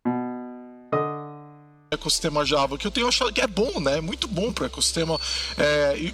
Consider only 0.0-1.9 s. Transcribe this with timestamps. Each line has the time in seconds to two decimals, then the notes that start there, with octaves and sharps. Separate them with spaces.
0.05 B2
0.92 D3 D#5 D#6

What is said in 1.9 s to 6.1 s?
ecossistema Java, que eu tenho achado que é bom, né? É muito bom pro ecossistema é,